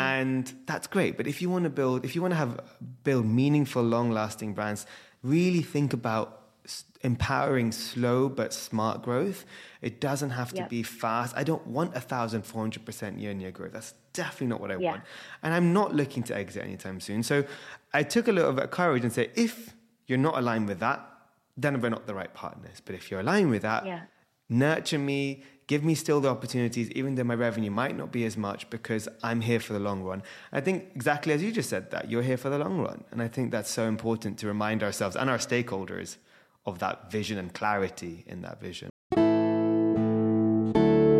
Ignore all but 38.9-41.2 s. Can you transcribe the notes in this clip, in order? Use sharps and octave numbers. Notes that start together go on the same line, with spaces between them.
F#4
A2 E3 A3 E4 A4
A2 E3 A3
D2 D3 F#3 A3 E4 A4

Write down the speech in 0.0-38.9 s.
And that's great. But if you want to build, if you want to have, build meaningful, long lasting brands, really think about empowering slow but smart growth. It doesn't have to yep. be fast. I don't want a thousand four hundred percent year on year growth. That's definitely not what I yeah. want. And I'm not looking to exit anytime soon. So I took a little bit of courage and said, if you're not aligned with that, then we're not the right partners. But if you're aligned with that, yeah. nurture me, give me still the opportunities, even though my revenue might not be as much because I'm here for the long run. I think exactly as you just said that, you're here for the long run. And I think that's so important to remind ourselves and our stakeholders of that vision and clarity in that vision.